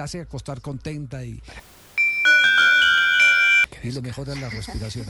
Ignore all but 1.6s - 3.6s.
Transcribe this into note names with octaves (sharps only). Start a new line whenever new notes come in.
D7
F#6
G6
F6
F#7
F#7
D7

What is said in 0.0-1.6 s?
hace acostar contenta y,